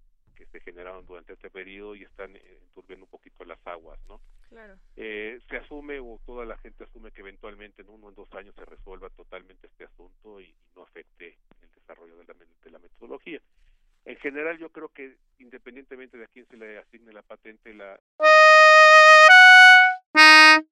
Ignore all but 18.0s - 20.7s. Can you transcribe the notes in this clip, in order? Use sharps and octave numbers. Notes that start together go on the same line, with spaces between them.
D#5
F#5
D#4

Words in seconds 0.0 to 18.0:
que se generaron durante este periodo y están eh, enturbiando un poquito las aguas, ¿no? Claro. Eh, se asume o toda la gente asume que eventualmente en uno o en dos años se resuelva totalmente este asunto y, y no afecte el desarrollo de la, de la, metodología. En general, yo creo que independientemente de a quién se le asigne la patente, la,